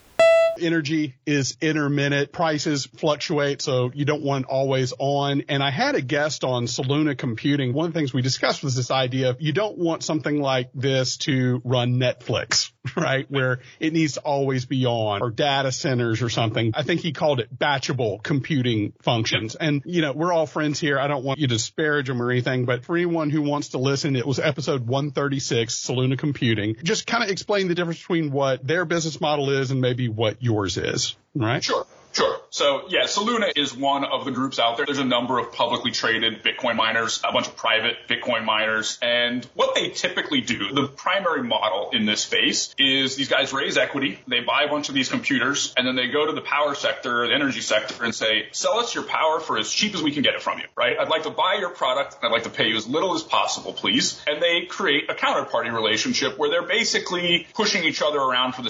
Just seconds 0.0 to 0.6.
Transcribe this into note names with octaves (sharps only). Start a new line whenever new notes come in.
E5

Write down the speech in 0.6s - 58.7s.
energy is intermittent. Prices fluctuate. So you don't want always on. And I had a guest on Soluna Computing. One of the things we discussed was this idea of you don't want something like this to run Netflix, right? Where it needs to always be on or data centers or something. I think he called it batchable computing functions. And, you know, we're all friends here. I don't want you to disparage them or anything, but for anyone who wants to listen, it was episode 136, Soluna Computing. Just kind of explain the difference between what their business model is and maybe what yours is, right? Sure. Sure. So yeah, Soluna is one of the groups out there. There's a number of publicly traded Bitcoin miners, a bunch of private Bitcoin miners, and what they typically do, the primary model in this space is these guys raise equity, they buy a bunch of these computers, and then they go to the power sector, the energy sector, and say, sell us your power for as cheap as we can get it from you, right? I'd like to buy your product, and I'd like to pay you as little as possible, please. And they create a counterparty relationship where they're basically pushing each other around for the